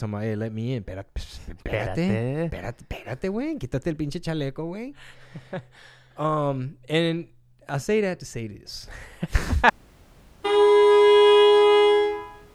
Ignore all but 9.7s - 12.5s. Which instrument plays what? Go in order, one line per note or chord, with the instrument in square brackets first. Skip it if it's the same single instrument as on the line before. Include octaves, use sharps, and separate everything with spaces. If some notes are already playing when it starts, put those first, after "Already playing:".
[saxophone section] E4 G#4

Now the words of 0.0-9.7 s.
on my, hey, let me in. Espérate, espérate, güey. Quítate el pinche chaleco, güey. um, and I say that to say this.